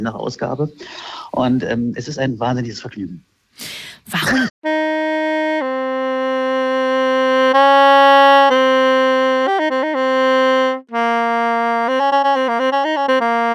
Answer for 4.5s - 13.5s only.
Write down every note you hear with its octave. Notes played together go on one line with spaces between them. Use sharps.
D#4
C4
C#4
C4
G4
D#4
C4
D#4
C4
A#3
C4
C#4
C#4
C#4
C4
A#3
C4
C#4
D#4
C#4
C4
A#3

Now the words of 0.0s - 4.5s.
nach Ausgabe. Und ähm, es ist ein wahnsinniges Vergnügen. Warum